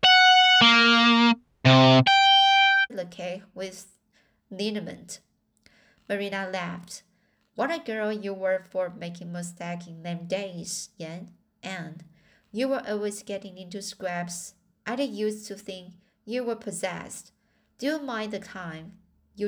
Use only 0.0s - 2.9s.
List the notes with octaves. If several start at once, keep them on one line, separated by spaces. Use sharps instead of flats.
F#5
A#3
C3
G5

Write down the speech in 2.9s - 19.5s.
the cake with liniment. Marina laughed. What a girl you were for making mistakes in them days, Yan. And you were always getting into scrapes. I didn't used to think you were possessed. Do you mind the time you